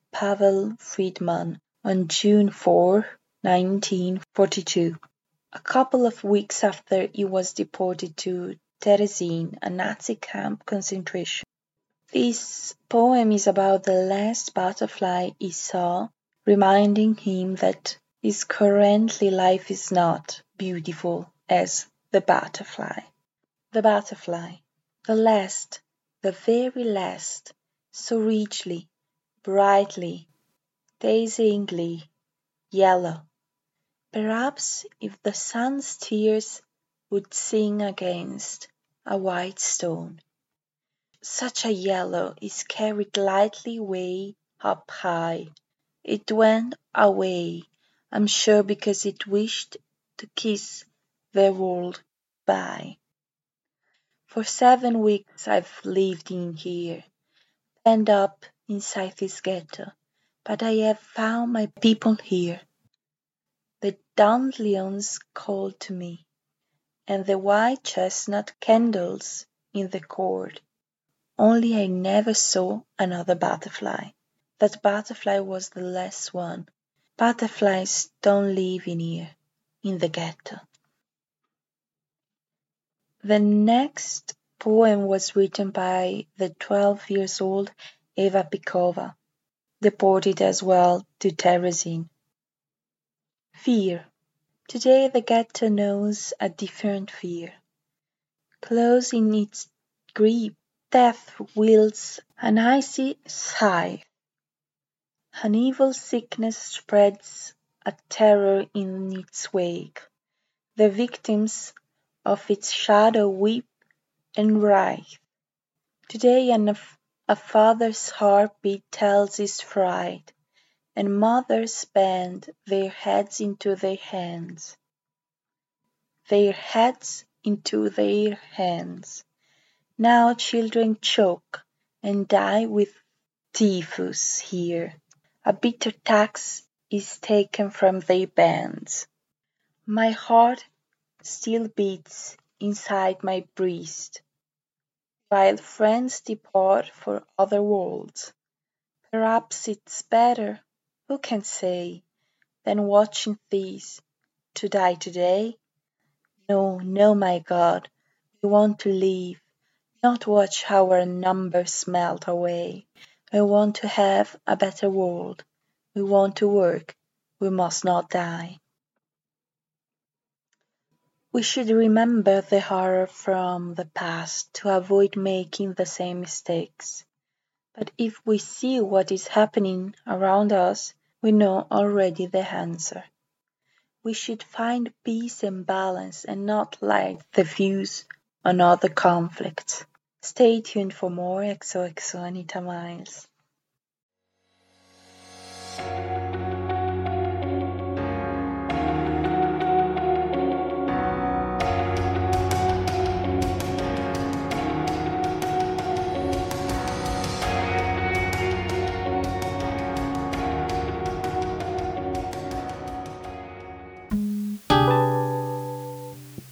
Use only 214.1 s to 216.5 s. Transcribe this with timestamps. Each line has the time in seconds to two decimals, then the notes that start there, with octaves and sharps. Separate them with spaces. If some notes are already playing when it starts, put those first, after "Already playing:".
214.11 G#3
214.70 D2 C3 D4 G4 G#4
214.88 B4 A5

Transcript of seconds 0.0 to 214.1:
Pavel Friedman on June 4, 1942. A couple of weeks after he was deported to Terezin, a Nazi camp concentration. This poem is about the last butterfly he saw, reminding him that his currently life is not beautiful as the butterfly. The butterfly, the last, the very last, so richly, brightly, dazzlingly yellow. Perhaps if the sun's tears would sing against a white stone. Such a yellow is carried lightly way up high. It went away, I'm sure because it wished to kiss the world by. For seven weeks I've lived in here, penned up inside this ghetto, but I have found my people here. The dandelions called to me and the white chestnut candles in the court. Only I never saw another butterfly. That butterfly was the last one. Butterflies don't live in here, in the ghetto. The next poem was written by the 12 years old Eva Pikova, deported as well to Terezin. Fear. Today the ghetto knows a different fear. Close in its grip, death wields an icy scythe. An evil sickness spreads a terror in its wake. The victims of its shadow weep and writhe. Today an, a father's heartbeat tells his fright and mothers bend their heads into their hands, their heads into their hands. Now children choke and die with typhus here. A bitter tax is taken from their bands. My heart still beats inside my breast, while friends depart for other worlds. Perhaps it's better who can say, than watching these to die today? No, no, my God, we want to live, not watch our numbers melt away. We want to have a better world. We want to work. We must not die. We should remember the horror from the past to avoid making the same mistakes. But if we see what is happening around us, we know already the answer. We should find peace and balance and not light the fuse on other conflicts. Stay tuned for more XOXO Anita Miles.